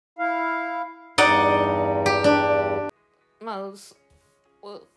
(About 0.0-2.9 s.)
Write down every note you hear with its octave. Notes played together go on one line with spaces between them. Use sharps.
E4 F5
E2 G2 D#4 D5 F#5
G4
D4